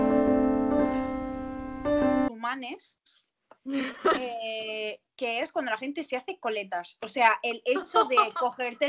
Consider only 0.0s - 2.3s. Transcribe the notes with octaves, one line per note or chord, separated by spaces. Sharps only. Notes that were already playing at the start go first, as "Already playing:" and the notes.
Already playing: A3 C4 D4
D4
C4
D4
C4
D4
C4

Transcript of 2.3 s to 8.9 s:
humanos, eh, que es cuando la gente se hace coletas. O sea, el hecho de cogerte